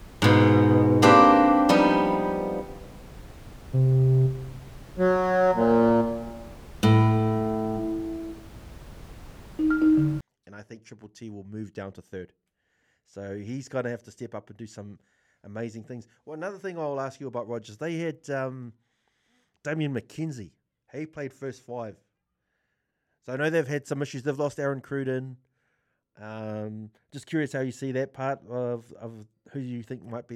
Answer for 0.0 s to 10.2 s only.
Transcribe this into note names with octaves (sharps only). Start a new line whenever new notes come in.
G#2 B2
A#3 C4 D4 G4 B4
F3 G3 B3 D#4
C3
F#3
A#2
A2
D#4
F6
D#4
D3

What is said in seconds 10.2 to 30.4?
and I think Triple T will move down to third. So he's going to have to step up and do some amazing things. Well, another thing I'll ask you about Rogers, they had um, Damian McKenzie. He played first five. So I know they've had some issues. They've lost Aaron Cruden. Um, just curious how you see that part of, of who you think might be